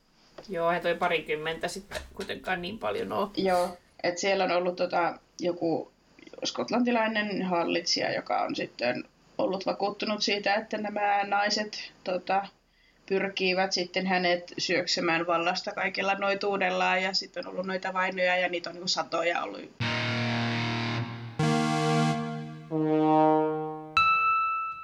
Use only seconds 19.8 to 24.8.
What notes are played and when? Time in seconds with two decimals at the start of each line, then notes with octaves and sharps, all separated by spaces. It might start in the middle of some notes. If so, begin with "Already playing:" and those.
19.81 A#2 D#4
21.39 D#3 A#3
22.71 D#3
23.97 E6